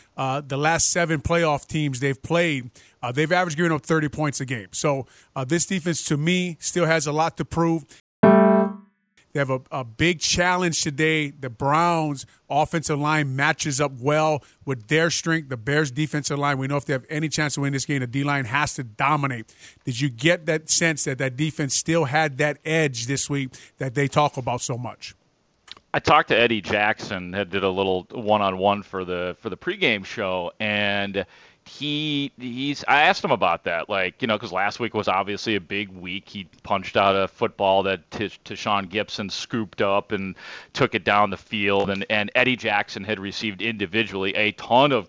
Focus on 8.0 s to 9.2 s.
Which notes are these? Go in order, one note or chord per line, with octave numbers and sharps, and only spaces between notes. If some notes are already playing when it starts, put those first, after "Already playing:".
G3 A3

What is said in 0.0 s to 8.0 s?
Uh, the last seven playoff teams they've played, uh, they've averaged giving up 30 points a game. So uh, this defense, to me, still has a lot to prove.